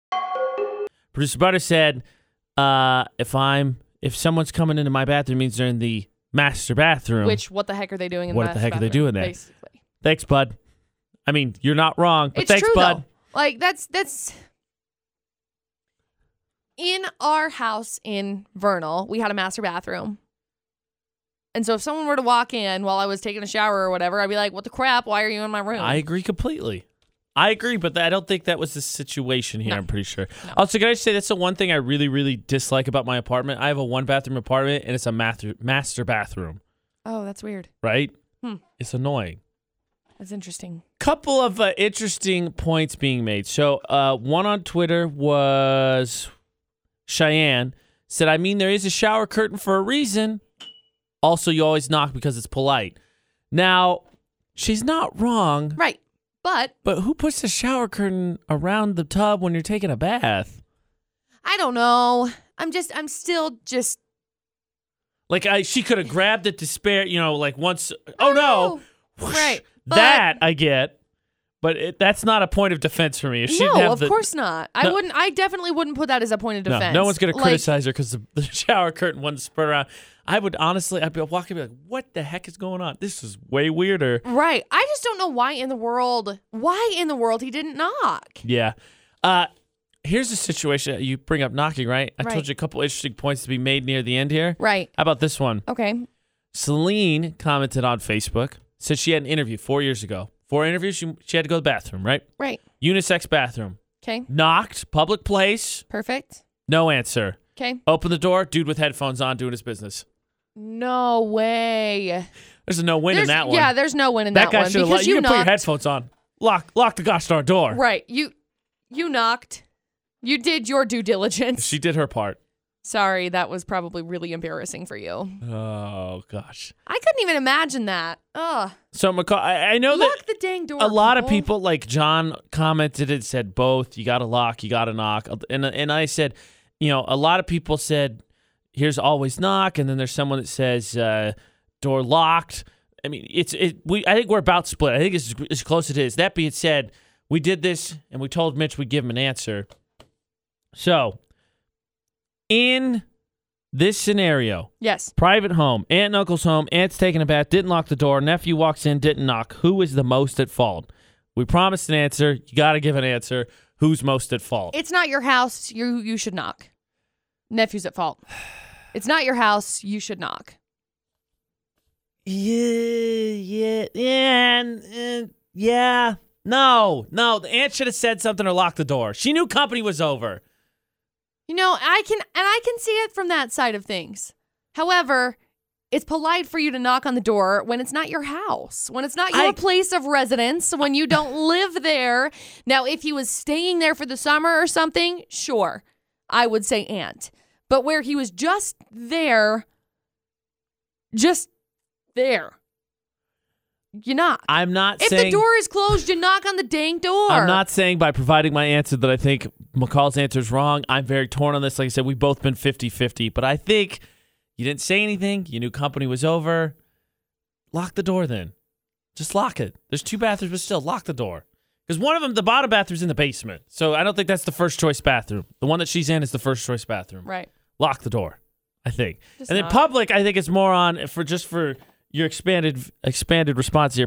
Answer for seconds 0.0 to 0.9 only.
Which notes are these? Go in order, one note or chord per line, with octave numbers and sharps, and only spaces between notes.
F#5 C#6
C5
G#4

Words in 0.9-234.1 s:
Producer Butter said, uh, if I'm if someone's coming into my bathroom it means they're in the master bathroom. Which what the heck are they doing in What the the heck are they doing there? Basically. thanks, bud. I mean, you're not wrong, but it's thanks, true bud. though. Like that's that's in our house in Vernal, we had a master bathroom. And so if someone were to walk in while I was taking a shower or whatever, I'd be like, "What the crap? Why are you in my room?" I agree completely. I agree, but I don't think that was the situation here. No. I'm pretty sure. Also, can I just say that's the one thing I really, really dislike about my apartment? I have a one bathroom apartment, and it's a master master bathroom. oh, that's weird. Right? Hmm. It's annoying. That's interesting. couple of uh, interesting points being made. So, uh, one on Twitter was Cheyenne said, "I mean, there is a shower curtain for a reason. Also, you always knock because it's polite." Now, she's not wrong, Right. But but who puts the shower curtain around the tub when you're taking a bath? I don't know. I'm just I'm still just Like, I, she could have grabbed it to spare, you know, like once. Oh no! Oh, Right. that I get, but it, that's not a point of defense for me. If she no, of the, course not. I wouldn't. I definitely wouldn't put that as a point of defense. no one's gonna Like, criticize her because the, the shower curtain wasn't spread around. I would honestly, I'd be walking, be like, "What the heck is going on? This is way weirder." Right. I just don't know why in the world. Why in the world he didn't knock? Yeah. Uh, here's the situation. You bring up knocking, right? I Right. told you a couple interesting points to be made near the end here. Right. How about this one? Okay. Celine commented on Facebook. Said she had an interview four years ago. Four interviews. She, she had to go to the bathroom, right? Right. Unisex bathroom. Okay. Knocked. Public place. Perfect. No answer. Okay. Open the door. Dude with headphones on doing his business. No way. There's a no win in that one. Yeah, there's no win in that one. that, guy one should have because let you you, can put your knocked. headphones on. Lock lock the gosh darn door. Right. You you knocked. You did your due diligence. She did her part. Sorry, that was probably really embarrassing for you. Oh gosh. I couldn't even imagine that. Ugh. So McCall, I, I know that Lock the dang door. a lot of people, like John, commented and said both. You got to lock, you got to knock, and and I said, you know, a lot of people said, here's always knock, and then there's someone that says uh, door locked. I mean, it's it. We I think we're about split. I think it's as close as it is. That being said, we did this and we told Mitch we'd give him an answer. So, in this scenario, Yes. private home, aunt and uncle's home, aunt's taking a bath, didn't lock the door, nephew walks in, didn't knock. Who is the most at fault? We promised an answer. You got to give an answer. Who's most at fault? It's not your house. You you should knock. Nephew's at fault. It's not your house. You should knock. Yeah, yeah, yeah, and, uh, yeah. No, no. The aunt should have said something or locked the door. She knew company was over. You know, I can and I can see it from that side of things. However, it's polite for you to knock on the door when it's not your house, when it's not your I- place of residence, when you don't live there. Now, if he was staying there for the summer or something, sure, I would say aunt. But where he was just there, just there, you knock. I'm not saying If saying the door is closed, you knock on the dang door. I'm not saying by providing my answer that I think McCall's answer is wrong. I'm very torn on this. Like I said, we've both been 50 50, but I think you didn't say anything. You knew company was over. Lock the door then. Just lock it. There's two bathrooms, but still lock the door. Because one of them, the bottom bathroom's in the basement. So I don't think that's the first choice bathroom. The one that she's in is the first choice bathroom. Right. Lock the door, I think. Just and then knock. public, I think it's more on for just for your expanded expanded response here.